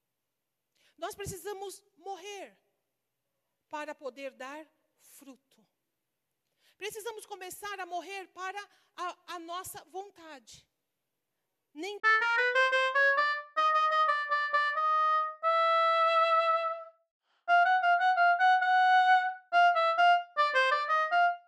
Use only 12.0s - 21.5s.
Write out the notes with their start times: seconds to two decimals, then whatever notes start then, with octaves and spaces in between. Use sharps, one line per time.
12.04 A4
12.21 A#4
12.38 B4
12.55 C5
12.72 C5
12.95 C#5
13.18 D5
13.57 D#5
13.74 D#5
13.91 D#5
14.08 D5
14.31 D5
14.54 D5
14.76 D#5
15.44 E5
17.49 F5
17.65 F#5
17.83 F5
18.00 F#5
18.17 F5
18.39 F#5
18.62 F#5
19.53 F5
19.75 E5
19.98 F5
20.38 D5
20.55 C5
20.72 D5
20.89 D#5
21.11 F5